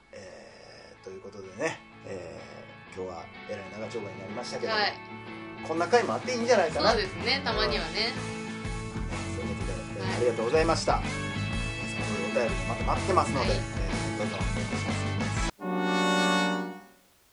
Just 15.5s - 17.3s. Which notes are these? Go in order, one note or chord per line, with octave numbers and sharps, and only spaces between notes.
F#3 G3 A#3 C#4 D4 F#4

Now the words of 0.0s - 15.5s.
えーということでね、えー今日はえらい長丁場になりましたけども、はい。こんな回もあっていいんじゃないかな。そうですねたまにはね。そういうことで、えーはい。ありがとうございました便りまた待ってますので、はいえーどうぞお願いします。